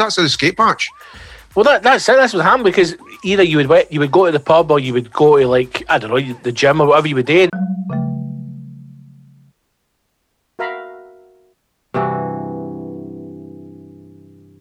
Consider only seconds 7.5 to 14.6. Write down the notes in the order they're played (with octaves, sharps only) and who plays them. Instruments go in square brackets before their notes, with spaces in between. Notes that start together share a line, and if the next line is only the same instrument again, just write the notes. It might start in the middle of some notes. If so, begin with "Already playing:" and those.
[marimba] F#3 G3
C#3 F3 A3
[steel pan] F#4 A#4 E5 F5 A#5 B5
[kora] G2 C3 E3 F#4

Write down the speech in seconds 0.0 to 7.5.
That's an escape hatch. Well, that, that's it. That's what happened because either you would you would go to the pub or you would go to like I don't know the gym or whatever you would do, and